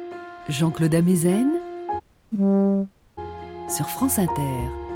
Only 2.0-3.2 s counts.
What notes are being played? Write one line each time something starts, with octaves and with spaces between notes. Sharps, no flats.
A3
G3